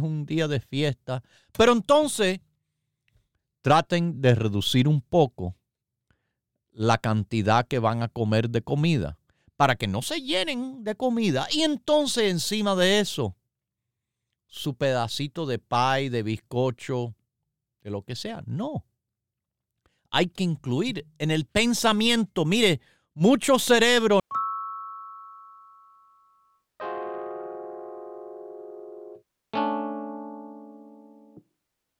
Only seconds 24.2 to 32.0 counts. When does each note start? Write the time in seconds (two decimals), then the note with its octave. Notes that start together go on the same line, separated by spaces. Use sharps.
24.31 C#6 E6
26.80 F4 F#4 G#4 C5 D#5
29.54 A3 C#4 D4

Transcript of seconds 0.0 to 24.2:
un día de fiesta, pero entonces traten de reducir un poco la cantidad que van a comer de comida para que no se llenen de comida y entonces encima de eso su pedacito de pie, de bizcocho, de lo que sea. No. Hay que incluir en el pensamiento, mire, mucho cerebro